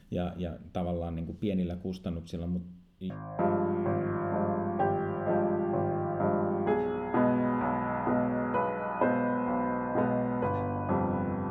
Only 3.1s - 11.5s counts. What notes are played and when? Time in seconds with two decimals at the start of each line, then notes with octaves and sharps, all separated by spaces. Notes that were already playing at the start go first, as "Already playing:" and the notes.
Already playing: G#1
3.39 G2 F3 G#3
3.86 G#1
4.32 G2 F3 G#3
4.79 G#1 G4
5.26 G2 F3 G#3
5.73 G#1
6.20 G2 F3 G#3
6.67 B1 G#4
7.14 B2 G#3 B3
7.61 B1
8.07 B2 G#3 B3
8.54 B1 B4
9.01 B2 G#3 B3 C5
9.48 B1
9.95 B2 G#3 B3
10.42 G1 B4
10.89 F2 C3 G3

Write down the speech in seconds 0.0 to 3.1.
ja, ja tavallaan niin kuin pienillä kustannuksilla, mutta